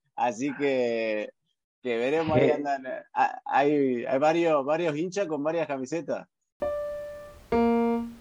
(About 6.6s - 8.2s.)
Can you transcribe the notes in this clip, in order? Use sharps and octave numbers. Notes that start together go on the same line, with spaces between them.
D5
A#3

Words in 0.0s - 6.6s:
Así que que veremos ahí andan. Ah, hay, hay varios, varios hinchas con varias camisetas.